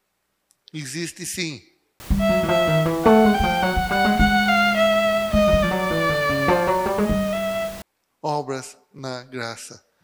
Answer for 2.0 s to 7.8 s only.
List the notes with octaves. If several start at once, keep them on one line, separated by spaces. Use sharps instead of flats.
G3
E5
F#3
E3
F3 E5
D#3
E3
A3 F#5
G#3
G5
E3
F3
F#3 F#5
F#3
G3 F#5
G#3
G#3 F#5
F5
E5
G#3 D#5
F#3
G3
F3 D5
F#3
E3
D3
C#3
F3
F#3
G3
G#3
G3 D#5
E5